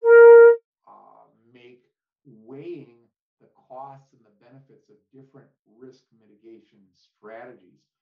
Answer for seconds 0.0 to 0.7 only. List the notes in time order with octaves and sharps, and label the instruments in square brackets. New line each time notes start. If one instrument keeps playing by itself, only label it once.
[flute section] A#4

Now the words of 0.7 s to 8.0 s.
uh, make weighing the costs and the benefits of different risk mitigation strategies.